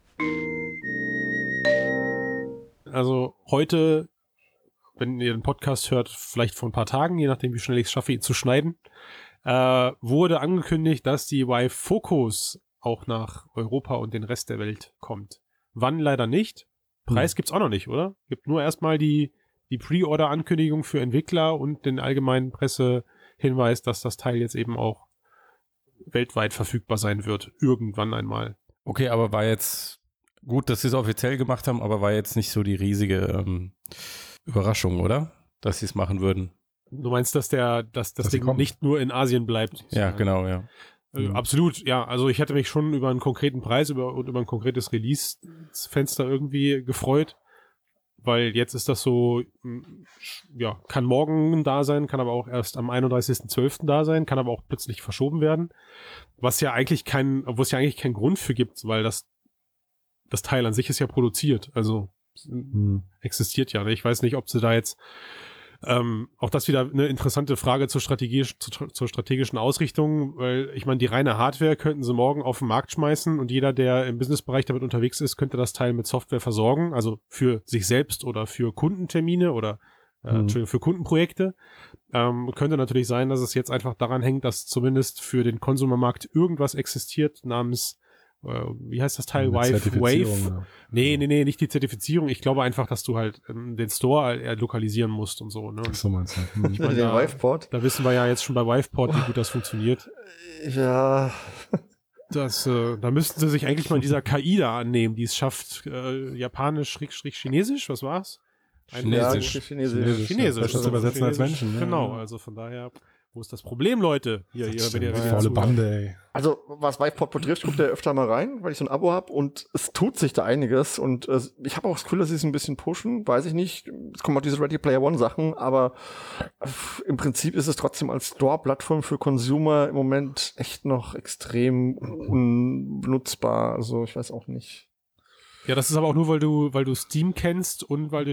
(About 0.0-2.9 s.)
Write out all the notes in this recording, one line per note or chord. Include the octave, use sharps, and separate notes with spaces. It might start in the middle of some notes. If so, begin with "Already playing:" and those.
A1 E2 D#4 A#4 C7
C2 A3 D4 A#6
A2 C4 A#4 D5